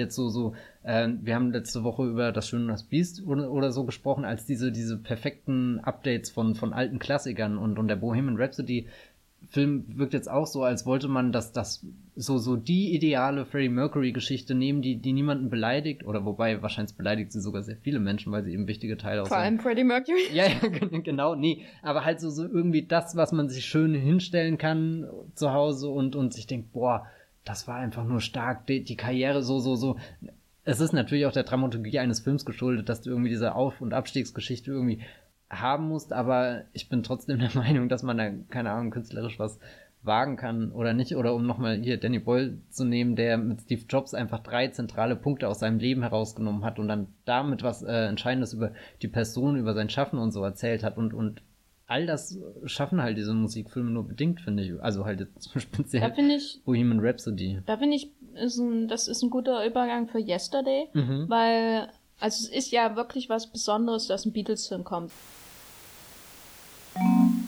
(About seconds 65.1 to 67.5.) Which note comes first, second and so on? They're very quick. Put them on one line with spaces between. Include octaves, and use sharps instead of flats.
F#3 A#3 C4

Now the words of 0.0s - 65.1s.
jetzt so, so, äh, wir haben letzte Woche über das Schöne und das Biest oder, oder so gesprochen, als diese, diese perfekten Updates von, von alten Klassikern und, und der Bohemian Rhapsody Film wirkt jetzt auch so, als wollte man das, das so, so die ideale Freddie Mercury Geschichte nehmen, die, die niemanden beleidigt, oder wobei wahrscheinlich beleidigt sie sogar sehr viele Menschen, weil sie eben wichtige Teile aus. Vor allem Freddie Mercury? Ja, ja, genau, nee. Aber halt so, so irgendwie das, was man sich schön hinstellen kann zu Hause und, und sich denkt, boah, das war einfach nur stark, die, die Karriere so, so, so. Es ist natürlich auch der Dramaturgie eines Films geschuldet, dass du irgendwie diese Auf- und Abstiegsgeschichte irgendwie haben musst, aber ich bin trotzdem der Meinung, dass man da, keine Ahnung, künstlerisch was wagen kann oder nicht. Oder um nochmal hier Danny Boyle zu nehmen, der mit Steve Jobs einfach drei zentrale Punkte aus seinem Leben herausgenommen hat und dann damit was äh, Entscheidendes über die Person, über sein Schaffen und so erzählt hat und, und all das schaffen halt diese Musikfilme nur bedingt, finde ich. Also halt jetzt speziell da ich, Bohemian Rhapsody. Da finde ich, ist ein, das ist ein guter Übergang für Yesterday, mhm. weil also es ist ja wirklich was Besonderes, dass ein Beatles-Film kommt.